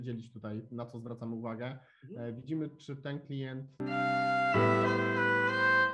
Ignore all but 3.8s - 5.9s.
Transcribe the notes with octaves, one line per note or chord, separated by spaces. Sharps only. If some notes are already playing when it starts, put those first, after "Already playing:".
Already playing: C3 G3 D4
F5
A2 G3 B3 E5
C5
B4
C5